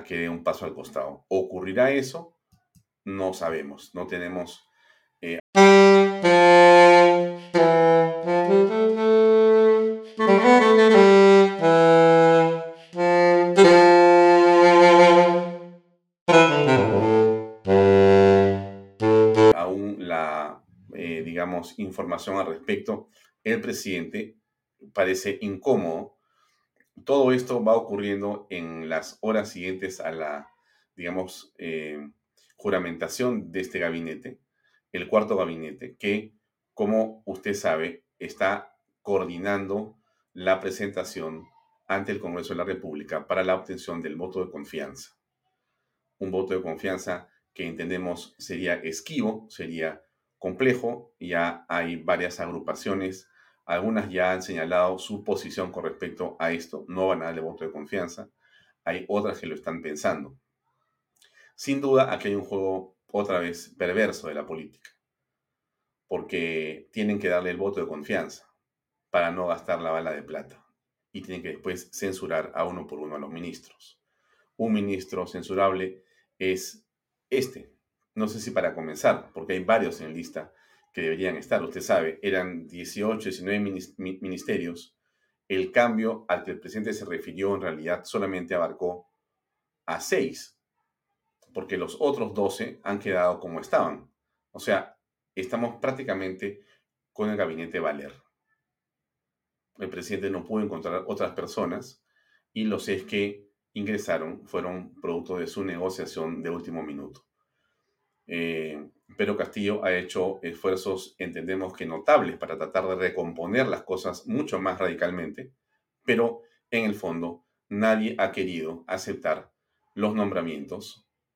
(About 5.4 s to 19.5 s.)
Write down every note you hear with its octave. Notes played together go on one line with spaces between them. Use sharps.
G3
F3
F3
E3
F3
G3
A3
A3
A3
G3
A3
B3
A3
A3
A3
G3
E3
F3
G3
F3
F3
E3
D3
C3
G2
A2
G2
A2
G2
A2
A2